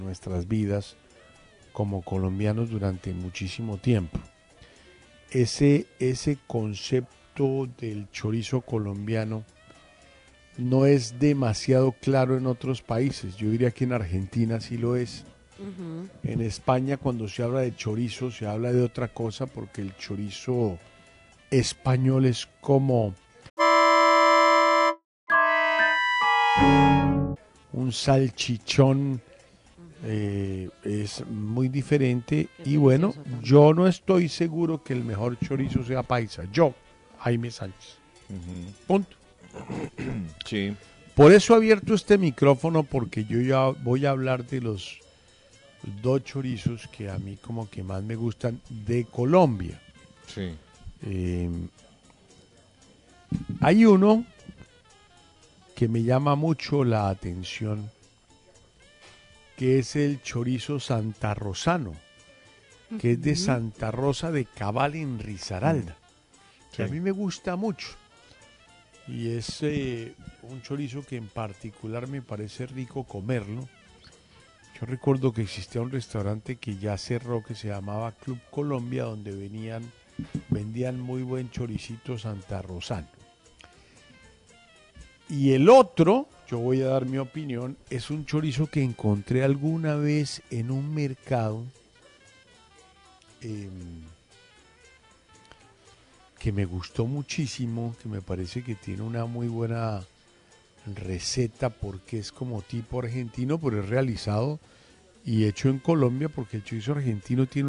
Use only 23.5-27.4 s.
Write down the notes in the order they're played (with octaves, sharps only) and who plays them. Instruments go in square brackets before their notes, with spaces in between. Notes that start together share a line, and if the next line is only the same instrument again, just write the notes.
[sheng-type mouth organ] E4 D5 C6
[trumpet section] D#4 E5 [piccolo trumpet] B5 [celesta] C6 D6 G#6
[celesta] G6 A6
[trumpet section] A#4 G#5 [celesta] D6 B6
[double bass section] F#1 D3 C#4